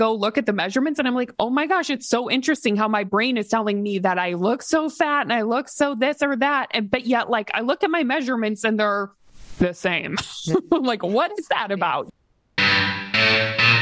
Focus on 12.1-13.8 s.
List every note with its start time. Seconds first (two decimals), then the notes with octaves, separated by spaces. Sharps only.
12.59 G2
13.15 A2
13.59 A#2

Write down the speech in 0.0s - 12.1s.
go look at the measurements. And I'm like, oh my gosh, it's so interesting how my brain is telling me that I look so fat and I look so this or that. And, but yet, like, I look at my measurements and they're, the same. like, what is that about?